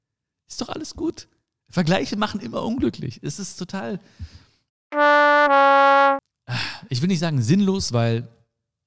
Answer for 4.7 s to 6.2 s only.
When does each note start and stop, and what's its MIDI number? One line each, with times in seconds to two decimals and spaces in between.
4.95 5.44 62
5.49 6.15 61